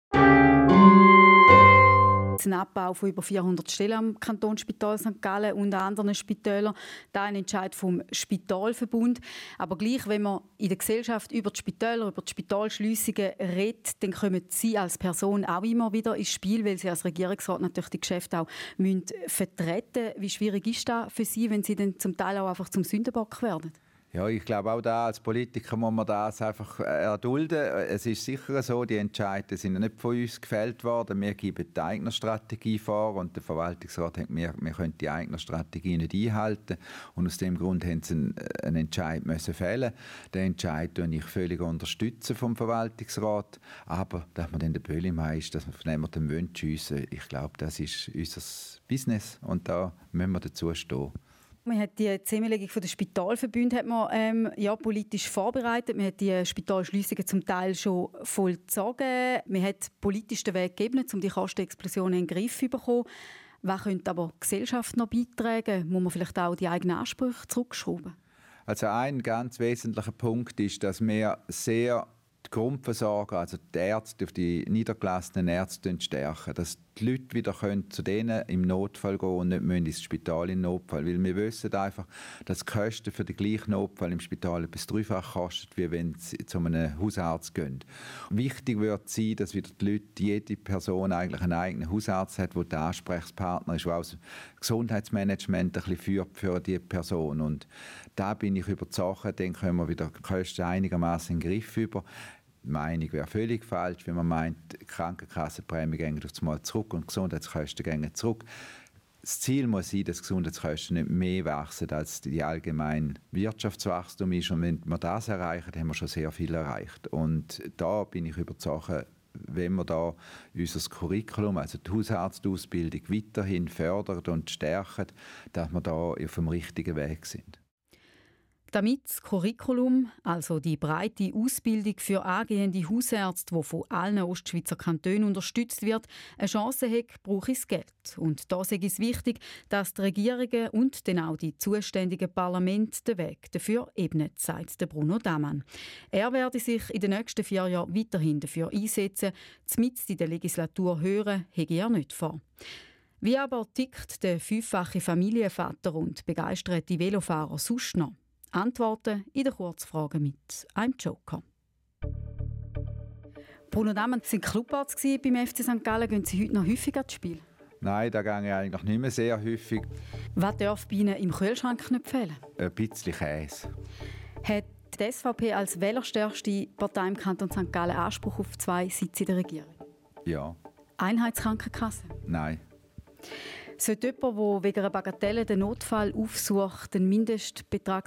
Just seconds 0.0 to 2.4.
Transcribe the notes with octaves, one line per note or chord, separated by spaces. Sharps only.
D2 C#3 G4
F#3 G3 C6
G2 G3 C5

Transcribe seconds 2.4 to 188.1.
es einen Abbau von über 400 Stellen am Kantonsspital St. Gallen und an anderen Spitälern. Da ein Entscheid vom Spitalverbund. Aber gleich, wenn man in der Gesellschaft über die Spitäler, über die Spitalschliessungen redet, dann kommen Sie als Person auch immer wieder ins Spiel, weil Sie als Regierungsrat natürlich die Geschäfte auch müssen vertreten Wie schwierig ist das für Sie, wenn Sie dann zum Teil auch einfach zum Sündenbock werden? Ja, ich glaube auch da als Politiker muss man das einfach äh, erdulden. Es ist sicher so, die Entscheidungen sind nicht von uns gefällt worden. Wir geben die eigene Strategie vor und der Verwaltungsrat hat mir, wir können die eigene Strategie nicht einhalten und aus dem Grund haben sie einen, einen Entscheid müssen fällen. Den Entscheid unterstütze ich völlig unterstützen vom Verwaltungsrat, aber dass man dann der Böllimei ist, dass wir von dem wünschen, ich glaube, das ist unser Business und da müssen wir dazu stehen. Man hat die Zusammenlegung der Spitalverbünde hat man, ähm, ja, politisch vorbereitet. Man hat die Spitalschliessungen zum Teil schon vollzogen. Man hat politisch den Weg gegeben, um die Kostenexplosionen in den Griff zu bekommen. Was könnte aber die Gesellschaft noch beitragen? Muss man vielleicht auch die eigenen Ansprüche zurückschrauben? Also ein ganz wesentlicher Punkt ist, dass wir sehr die Grundversorgung, also die Ärzte, die niedergelassenen Ärzte stärken, dass die Leute wieder können zu denen im Notfall gehen und nicht müssen ins Spital im Notfall. Weil wir wissen einfach, dass die Kosten für den gleichen Notfall im Spital etwas dreifach kosten, wie wenn sie zu einem Hausarzt gehen. Wichtig wird sein, dass wieder die Leute, jede Person eigentlich einen eigenen Hausarzt hat, der der Ansprechpartner ist, der auch das Gesundheitsmanagement ein bisschen führt für die Person. Und da bin ich überzeugt, dann können wir wieder die Kosten einigermaßen in den Griff über. Meinung wäre völlig falsch, wenn man meint, Krankenkassenprämie gehen einmal zurück und Gesundheitskosten gehen zurück. Das Ziel muss sein, dass Gesundheitskosten nicht mehr wachsen, als die allgemeine Wirtschaftswachstum ist. Und wenn wir das erreichen, haben wir schon sehr viel erreicht. Und da bin ich überzeugt, wenn wir da unser Curriculum, also die Hausarztausbildung, weiterhin fördern und stärken, dass wir da auf dem richtigen Weg sind. Damit das Curriculum, also die breite Ausbildung für angehende Hausärzte, die von allen Ostschweizer Kantonen unterstützt wird, eine Chance hat, brauche das Geld. Und da ist es wichtig, dass die Regierungen und dann auch die zuständigen Parlamente den Weg dafür ebnen, sagt Bruno Damann. Er werde sich in den nächsten vier Jahren weiterhin dafür einsetzen. Zumindest in der Legislatur hören, hege er nicht vor. Wie aber tickt der fünffache Familienvater und begeisterte Velofahrer sonst noch? Antworten in der Kurzfrage mit einem Joker. Bruno Sie waren Clubarzt beim FC St. Gallen. Gehen Sie heute noch häufiger ins Spiel? Nein, da gehe ich eigentlich nicht mehr sehr häufig. Was darf bei Ihnen im Kühlschrank nicht fehlen? Ein bisschen Käse. Hat die SVP als wählerstärkste Partei im Kanton St. Gallen Anspruch auf zwei Sitze in der Regierung? Ja. Einheitskrankenkasse? Nein. Sollte jemand, der wegen einer Bagatelle den Notfall aufsucht, den Mindestbetrag